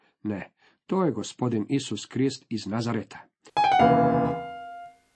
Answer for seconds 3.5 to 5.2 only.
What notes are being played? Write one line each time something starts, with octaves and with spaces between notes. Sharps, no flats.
G#5
G5
F#5
F1 D#2 C#3 E3 F5